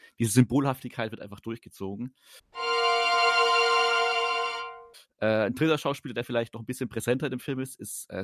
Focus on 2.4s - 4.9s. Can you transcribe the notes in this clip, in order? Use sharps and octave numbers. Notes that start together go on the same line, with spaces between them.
A#4 F5 F#5 C6 D6 F6